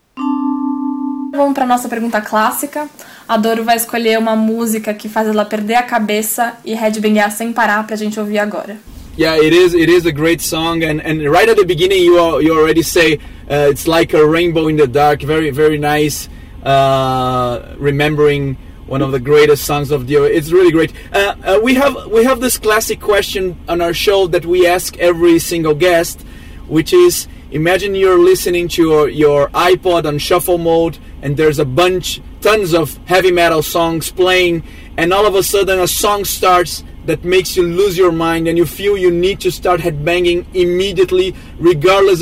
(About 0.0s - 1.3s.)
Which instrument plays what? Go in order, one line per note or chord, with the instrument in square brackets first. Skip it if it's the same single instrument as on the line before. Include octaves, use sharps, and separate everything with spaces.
[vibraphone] C4 D4 A5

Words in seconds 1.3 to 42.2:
vamos para nossa pergunta clássica. A Doro vai escolher uma música que faz ela perder a cabeça e headbangar sem parar pra gente ouvir agora. Yeah, it is. It is a great song, and, and right at the beginning, you you already say uh, it's like a rainbow in the dark. Very very nice. Uh, remembering one of the greatest songs of the it's really great uh, uh, we have we have this classic question on our show that we ask every single guest which is imagine you're listening to your, your ipod on shuffle mode and there's a bunch tons of heavy metal songs playing and all of a sudden a song starts that makes you lose your mind and you feel you need to start headbanging immediately regardless